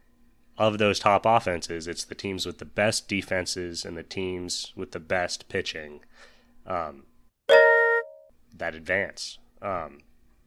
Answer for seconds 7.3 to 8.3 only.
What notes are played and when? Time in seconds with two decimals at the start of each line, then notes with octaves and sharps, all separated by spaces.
7.49 A#4 C#5 D#5 A#5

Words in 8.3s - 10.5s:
that advance. Um,